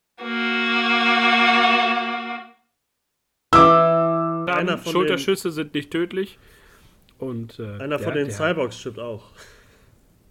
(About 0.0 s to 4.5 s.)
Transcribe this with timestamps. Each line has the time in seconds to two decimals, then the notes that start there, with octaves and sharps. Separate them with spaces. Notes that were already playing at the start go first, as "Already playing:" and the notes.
0.23 A#3 F#4
3.53 E3 D6 E6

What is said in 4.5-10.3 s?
äh, haben, Schulterschüsse sind nicht tödlich. Und, äh, einer von den Cyborgs stirbt auch.